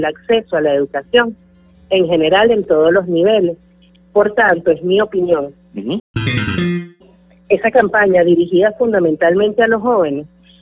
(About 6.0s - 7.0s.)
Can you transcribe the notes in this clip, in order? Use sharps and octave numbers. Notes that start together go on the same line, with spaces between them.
A2
B2
G#2
F#2
F3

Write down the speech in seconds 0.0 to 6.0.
acceso a la educación en general en todos los niveles. Por tanto, es mi opinión,